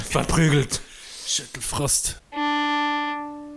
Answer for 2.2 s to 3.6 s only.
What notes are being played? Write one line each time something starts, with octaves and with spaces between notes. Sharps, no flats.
D4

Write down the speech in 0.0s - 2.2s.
verprügelt. Schüttelfrost.